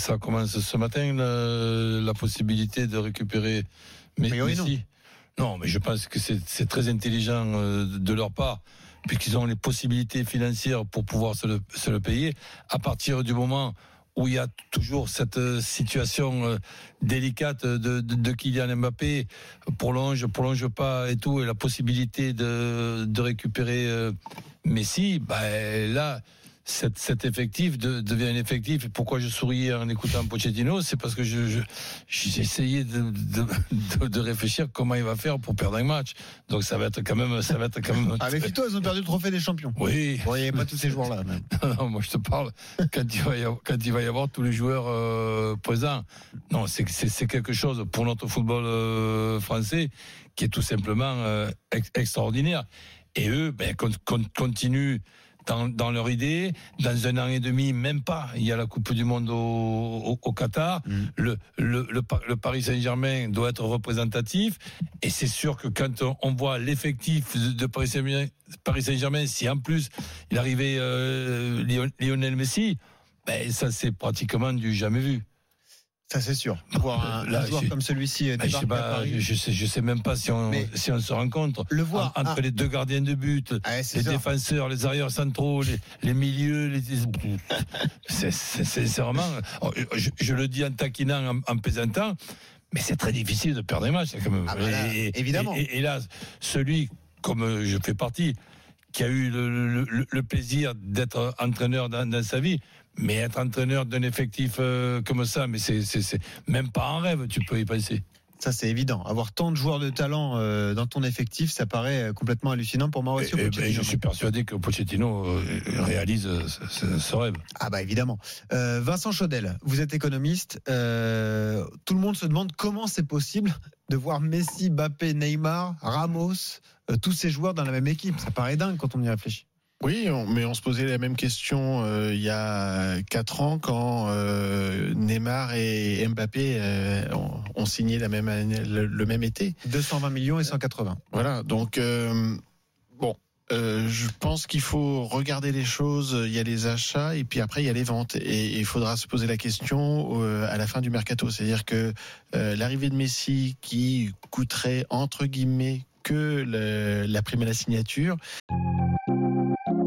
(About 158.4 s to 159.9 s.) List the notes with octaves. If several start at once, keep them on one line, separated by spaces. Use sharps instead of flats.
F2 C3 F3 G#5
G5
C3 G3 C4 F4
F3 G#3 C#4 F4 F5